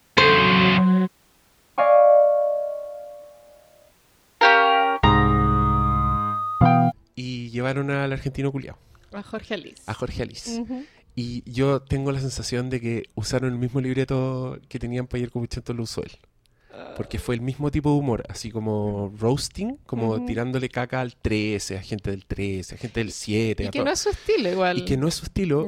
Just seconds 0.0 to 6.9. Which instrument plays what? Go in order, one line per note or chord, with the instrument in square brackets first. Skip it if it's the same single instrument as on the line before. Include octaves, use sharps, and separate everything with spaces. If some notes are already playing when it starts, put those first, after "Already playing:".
[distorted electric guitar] E2 C#3 [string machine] F#3 [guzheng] C5
[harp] D5 D#5 F5 G#5 C#6
[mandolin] C#4 G4 A#4 [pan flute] F5
[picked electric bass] C2 [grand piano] G#2 [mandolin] A#5 [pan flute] D#6
[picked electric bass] B2 E3 B3 [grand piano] F5 G5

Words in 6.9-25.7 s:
y llevaron al argentino culiao, A Jorge Alice. a Jorge Alice. Y yo tengo la sensación de que usaron el mismo libreto que tenían para Jerko Puchanto, lo usó él. Porque fue el mismo tipo de humor, así como roasting, como tirándole caca al 13, a gente del 13, a gente del 7. Y que todo. no es su estilo igual. Y que no es su estilo.